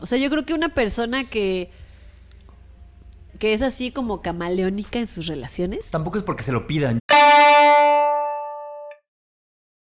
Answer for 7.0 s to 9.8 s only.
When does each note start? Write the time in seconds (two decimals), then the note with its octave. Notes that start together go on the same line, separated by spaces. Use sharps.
7.11 D5 A5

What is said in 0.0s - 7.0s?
O sea, yo creo que una persona que que es así como camaleónica en sus relaciones. Tampoco es porque se lo pidan.